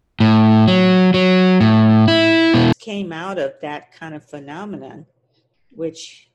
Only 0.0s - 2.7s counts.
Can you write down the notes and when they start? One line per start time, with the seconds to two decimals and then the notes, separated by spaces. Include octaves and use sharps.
0.20 A2
0.68 F#3
1.14 F#3
1.61 A2
2.08 E4
2.54 B2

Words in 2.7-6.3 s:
came out of that kind of phenomenon, which